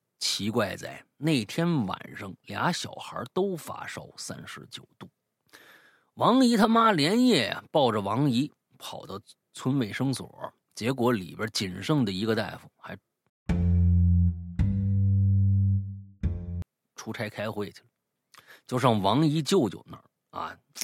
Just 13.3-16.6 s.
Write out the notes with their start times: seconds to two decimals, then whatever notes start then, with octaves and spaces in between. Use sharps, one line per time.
13.49 F2
14.59 G2
16.23 F2